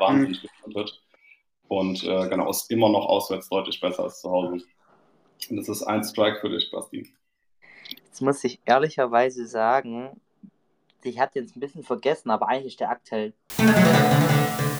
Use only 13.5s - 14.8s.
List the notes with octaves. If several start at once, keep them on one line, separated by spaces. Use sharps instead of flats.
A3
G#3
F#3
E3
D3
D3
E3
D3
D3